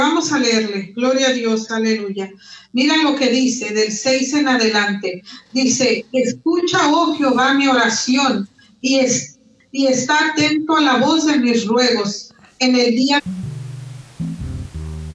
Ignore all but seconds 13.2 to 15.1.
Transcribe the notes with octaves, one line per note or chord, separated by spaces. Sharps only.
F#3 G3
B2 D3
E3 A3 C4
F#1 D2 C3
D#2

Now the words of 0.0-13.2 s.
vamos a leerle, gloria a Dios, aleluya. Mira lo que dice del 6 en adelante. Dice, escucha, oh Jehová, mi oración y, es, y está atento a la voz de mis ruegos en el día